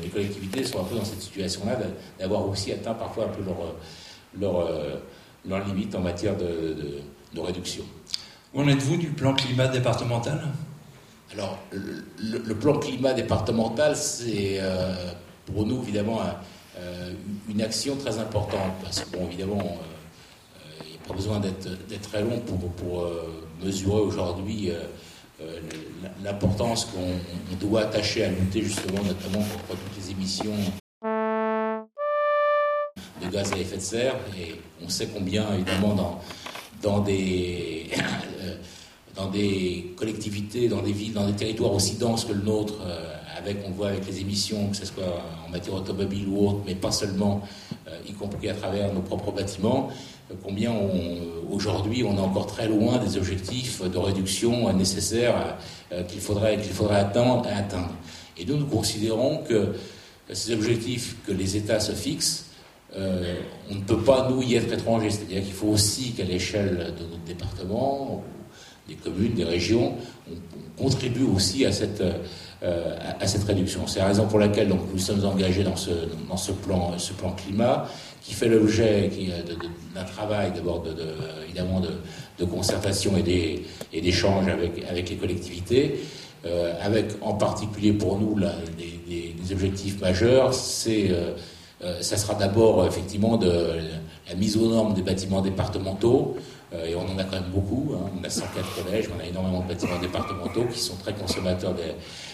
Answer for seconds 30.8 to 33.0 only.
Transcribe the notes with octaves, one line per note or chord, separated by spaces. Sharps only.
A3
D5